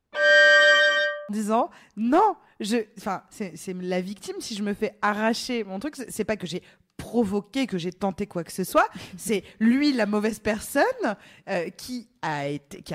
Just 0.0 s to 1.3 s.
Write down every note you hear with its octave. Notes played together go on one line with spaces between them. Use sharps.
D5 G6 A#6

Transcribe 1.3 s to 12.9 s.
disant non, je, enfin c'est c'est la victime si je me fais arracher mon truc, c'est c'est pas que j'ai provoqué, que j'ai tenté quoi que ce soit, c'est lui la mauvaise personne euh, qui a été, qui